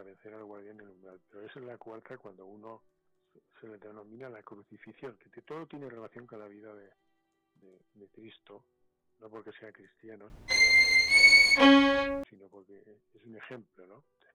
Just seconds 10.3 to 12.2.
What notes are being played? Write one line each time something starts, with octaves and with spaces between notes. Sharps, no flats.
C7
C#7
C#4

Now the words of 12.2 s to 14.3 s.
sino porque es un ejemplo, ¿no?